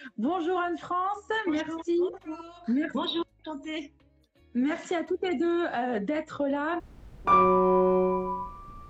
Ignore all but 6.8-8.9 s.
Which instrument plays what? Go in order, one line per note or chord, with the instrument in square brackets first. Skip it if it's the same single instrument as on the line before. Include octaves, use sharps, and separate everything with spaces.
[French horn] F#3 [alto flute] B5 [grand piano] D6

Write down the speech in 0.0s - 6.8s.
Bonjour Anne-France, merci. Bonjour. merci. Bonjour, enchantée. Merci à toutes les deux euh, d'être là.